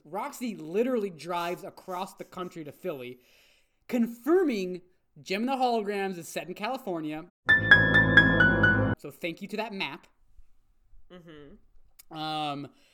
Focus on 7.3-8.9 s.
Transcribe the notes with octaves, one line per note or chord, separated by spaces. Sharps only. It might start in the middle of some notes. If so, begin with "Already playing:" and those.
A1 G#2 E3 C4 A6
G#6
A6
G#6
F#6
F#6